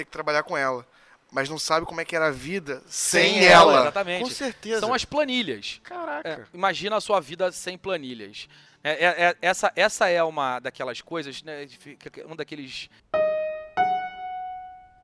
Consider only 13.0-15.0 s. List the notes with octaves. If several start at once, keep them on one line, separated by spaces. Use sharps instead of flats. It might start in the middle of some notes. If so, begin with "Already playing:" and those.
D#5
F#5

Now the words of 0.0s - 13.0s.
que trabalhar com ela. Mas não sabe como é que era a vida sem, ela. Exatamente. Com certeza. São as planilhas. Caraca. É, imagina a sua vida sem planilhas. É, é, é, essa, essa é uma daquelas coisas, né, uma daqueles